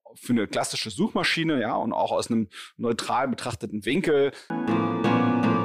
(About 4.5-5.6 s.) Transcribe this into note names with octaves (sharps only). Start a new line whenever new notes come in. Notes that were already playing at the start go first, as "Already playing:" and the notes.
Already playing: E3 A3 B3 C#4
A2 F3 A#3
A#2 F3 A#3 B3 C#4
A2 F3 A#3